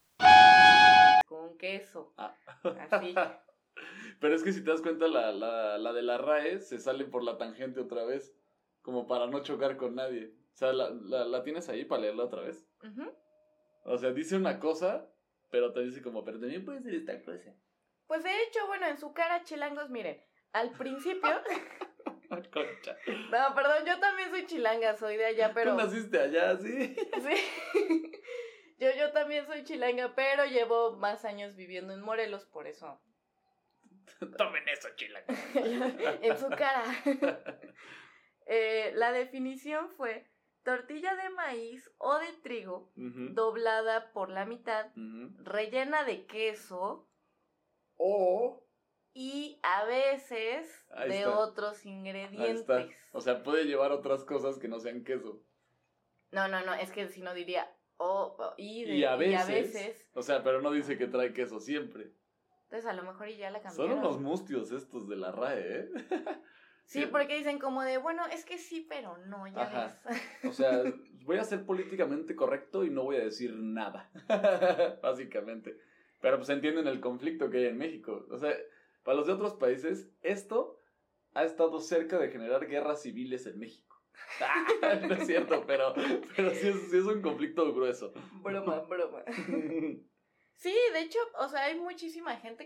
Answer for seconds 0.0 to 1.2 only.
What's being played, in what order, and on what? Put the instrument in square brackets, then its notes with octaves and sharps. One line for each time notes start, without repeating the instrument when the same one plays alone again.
[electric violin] F#5 G#5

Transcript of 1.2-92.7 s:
con queso. Ah. Así. Pero es que si te das cuenta, la, la, la de la RAE se sale por la tangente otra vez como para no chocar con nadie. O sea, la, la, tienes ahí para leerla otra vez. O sea, dice una cosa, pero te dice como, pero también puede ser esta cosa. Pues de hecho, bueno, en su cara, chilangos, miren, al principio... Concha. No, perdón, yo también soy chilanga, soy de allá, pero... Tú naciste allá, ¿sí? Sí. Yo, yo también soy chilanga, pero llevo más años viviendo en Morelos, por eso... Tomen eso, chilanga. en su cara. Eh, la definición fue tortilla de maíz o de trigo doblada por la mitad, rellena de queso o y a veces de otros ingredientes. O sea, puede llevar otras cosas que no sean queso. No, no, no, es que si no diría o, y, de, a veces, O sea, pero no dice que trae queso siempre. Entonces a lo mejor y ya la cambiaron. Son unos mustios estos de la RAE, ¿eh? Sí, porque dicen como de, bueno, es que sí, pero no, ya ves. O sea, voy a ser políticamente correcto y no voy a decir nada, básicamente. Pero pues entienden el conflicto que hay en México. O sea, para los de otros países, esto ha estado cerca de generar guerras civiles en México. no es cierto, pero, pero sí, es, sí es un conflicto grueso. Broma, broma. Sí, de hecho, o sea, hay muchísima gente